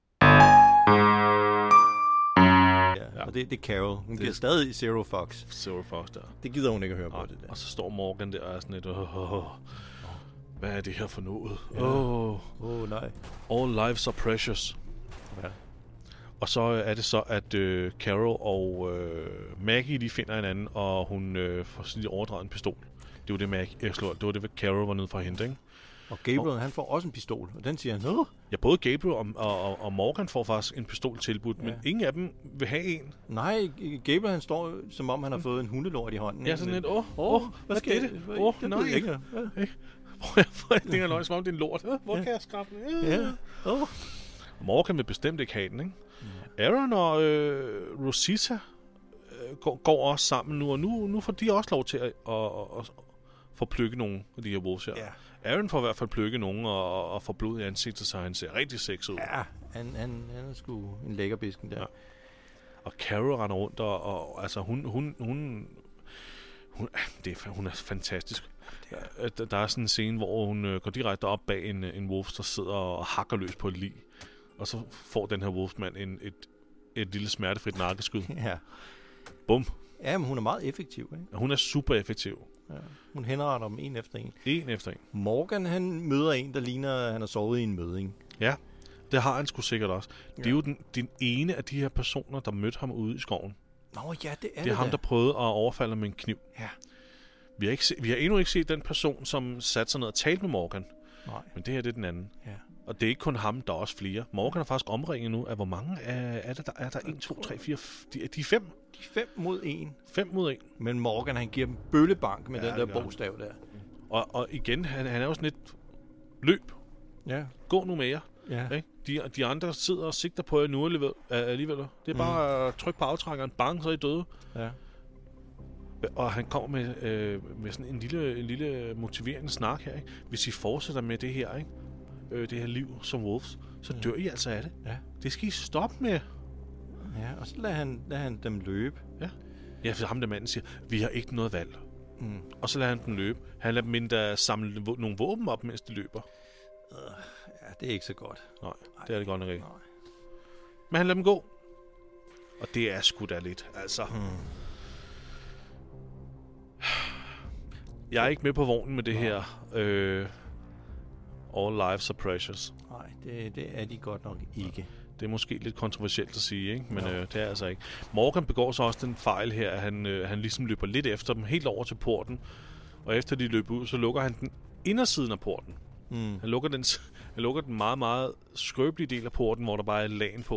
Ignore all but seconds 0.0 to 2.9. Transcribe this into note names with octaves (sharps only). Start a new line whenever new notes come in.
G1
G#5
G#2
D6
F#2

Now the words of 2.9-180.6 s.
Ja. Ja. Og det, det er Carol. Hun Det- giver stadig Zero Fox. Zero Fox der. Det gider hun ikke at høre på, Nej, det der. og så står Morgan der og er sådan lidt, åh, åh, hvad er det her for noget? Åh, Åh, oh, nej. all lives are precious. Ja. Og så er det så, at øh, Carol og øh, Maggie, de finder hinanden, og hun øh, får sådan overdraget en pistol. Det var det, Maggie, øh, slår, det var det, Carol var nede for at hente, ikke? Og Gabriel, han får også en pistol, og den siger han, Åh, Ja, både Gabriel og, og, og Morgan får faktisk en pistol tilbudt, ja. men ingen af dem vil have en. nej, Gabriel han står som om han har fået en hundelort i hånden. Ja, sådan lidt, åh, Åh, åh, hvad er jeg- det? Åh, det nej. jeg ikke. Hvor jeg får jeg tænker løgn, som om det er en lort. Øh, Hvor kan jeg skaffe den? Øh. Ja. Åh. Morgan vil bestemt ikke have den, ikke? Aaron og øh, Rosita øh, går, går også sammen nu, og nu, nu får de også lov til at, at, at, at få plukket nogle af de her wolves her. Ja. Aaron får i hvert fald plukket nogle og, og får blod i ansigtet, så han ser rigtig sexet ud. Ja, han, han, han er sgu en lækker bisken der. Ja. Og Carol render rundt, og, og altså hun, hun, hun, hun, det er, hun er fantastisk. Øh, Der, der er sådan en scene, hvor hun øh, går direkte op bag en, en wolf, der sidder og hakker løs på et lig. Og så får den her wolfmand en, et, et lille smertefrit nakkeskud. Ja. Bum. ja, men hun er meget effektiv. Ikke? Hun er super effektiv. Ja. Hun henretter dem en efter en. En efter en. Morgan, han møder en, der ligner, at han har sovet i en møding. Ja, det har han sgu sikkert også. Det er jo den, den ene af de her personer, der mødte ham ude i skoven. Nå ja, det er Det er ham, da. der prøvede at overfalde ham med en kniv. Ja. Vi har, ikke se, vi har endnu ikke set den person, som satte sig ned og talte med Morgan. Nej. Men det her, det er den anden. Ja. Og det er ikke kun ham, der er også flere. Morgan er faktisk omringet nu af, hvor mange er, er det, der er der? 1, 2, 3, 4, de, de er fem. De er fem mod en. 5 mod 1. Men Morgan, han giver dem bøllebank med Ja, den der bogstav der. Og, og igen, han, han er jo sådan lidt løb. Ja. Gå nu mere. Ja. Ikke? De, de andre sidder og sigter på jer nu alligevel. alligevel. Det er bare at trykke på aftrækkeren. Bang, så er I døde. ja. Og han kommer med, øh, med sådan en lille, en lille motiverende snak her. Ikke? Hvis I fortsætter med det her, ikke? Øh, det her liv som wolves, så dør I altså af det. Ja. Det skal I stoppe med. Ja, og så lader han, lader han dem løbe. Ja. Ja, for ham der manden siger, vi har ikke noget valg. Mm. Og så lader han dem løbe. Han lader dem endda samle nogle våben op, mens de løber. Ja, det er ikke så godt. Nej, det er det godt nok ikke. Nej. Men han lader dem gå. Og det er sgu da lidt, altså. Hmm. Jeg er ikke med på vognen med det her. Øh, all lives are precious. Nej, det, det er de godt nok ikke. Det er måske lidt kontroversielt at sige, ikke? men øh, det er altså ikke. Morgan begår så også den fejl her, at han, øh, han ligesom løber lidt efter dem, helt over til porten. Og efter de løber ud, så lukker han den indersiden af porten. Mm. Han, lukker den, han lukker den meget, meget skrøbelige del af porten, hvor der bare er lagen på,